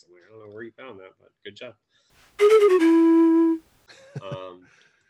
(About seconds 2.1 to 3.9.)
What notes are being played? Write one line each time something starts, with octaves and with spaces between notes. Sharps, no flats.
G#4
A4
G#4
F#4
E4